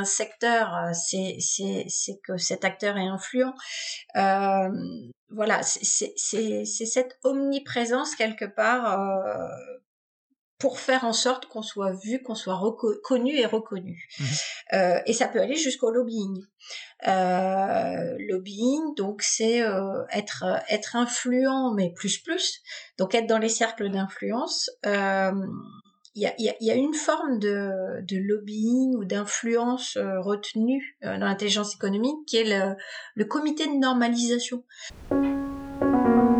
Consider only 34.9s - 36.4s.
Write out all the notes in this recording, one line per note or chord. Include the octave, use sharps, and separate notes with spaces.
C#4
C#4
B3
A#3
B3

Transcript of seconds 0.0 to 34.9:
secteur, euh, c'est c'est que cet acteur est influent. Euh, voilà, c'est cette omniprésence quelque part euh, pour faire en sorte qu'on soit vu, qu'on soit reconnu et reconnu. Mhm. Euh, et ça peut aller jusqu'au lobbying. Euh, lobbying, donc c'est euh, être être influent, mais plus plus. Donc être dans les cercles d'influence. Euh, il y a, y, y a, une forme de, de lobbying ou d'influence euh, retenue euh, dans l'intelligence économique qui est le, le comité de normalisation.